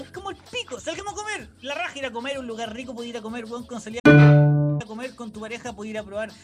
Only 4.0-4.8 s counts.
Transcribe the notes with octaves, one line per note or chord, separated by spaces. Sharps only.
D3 D4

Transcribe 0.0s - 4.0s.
Es como el pico. Salgamos a comer. La raja ir a comer, un lugar rico, poder ir a comer, weón, con salir